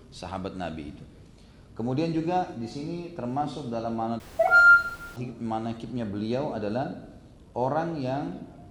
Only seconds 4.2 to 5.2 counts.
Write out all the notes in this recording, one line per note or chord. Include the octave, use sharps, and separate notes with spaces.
E5
F#5
F6